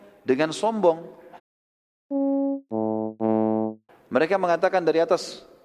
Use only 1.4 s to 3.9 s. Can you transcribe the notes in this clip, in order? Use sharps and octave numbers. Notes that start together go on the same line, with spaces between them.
C#4
A2
A2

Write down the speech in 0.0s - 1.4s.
dengan sombong